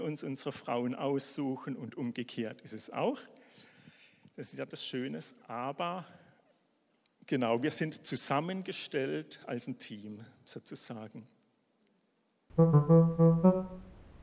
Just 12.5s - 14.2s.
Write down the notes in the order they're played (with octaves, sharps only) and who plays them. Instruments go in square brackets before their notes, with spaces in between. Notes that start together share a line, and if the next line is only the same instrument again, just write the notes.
[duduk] E3
D3
E3
E3
F#3